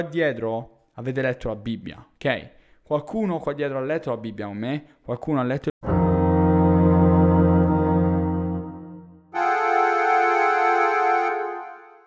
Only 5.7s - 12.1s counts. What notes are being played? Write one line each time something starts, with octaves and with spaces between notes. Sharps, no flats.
F2 D#3
F4 G#4 A4 F#5 G5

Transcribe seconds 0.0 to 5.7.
dietro avete letto la Bibbia, ok? Qualcuno qua dietro ha letto la Bibbia con me, qualcuno ha letto